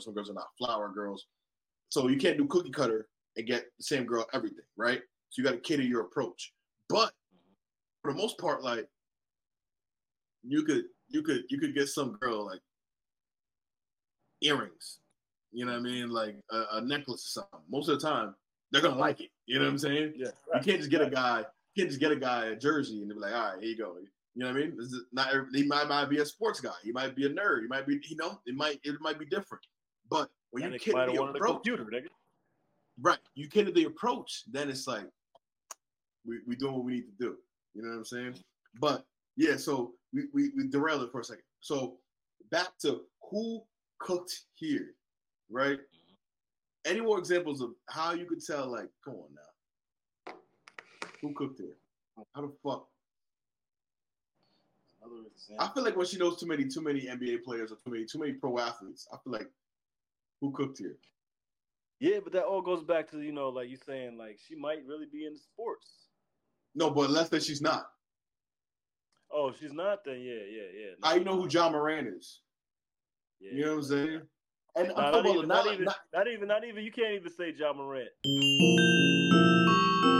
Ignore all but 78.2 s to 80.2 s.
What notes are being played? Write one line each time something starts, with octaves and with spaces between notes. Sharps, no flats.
C#3 G7
F7
F3 A#3 E4 A#4 E7
G6
C#3
F3 A#3 E4 A#4 E6
G3 C#6
C4 F4 A#4 E6